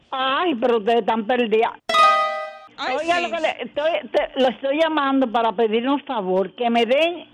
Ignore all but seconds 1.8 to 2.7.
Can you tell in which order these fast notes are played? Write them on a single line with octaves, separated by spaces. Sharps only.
E5 D#6 D#5 G5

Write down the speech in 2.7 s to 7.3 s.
Ay, Oiga, sí. lo que le estoy, te- lo estoy llamando para pedir un favor, que me den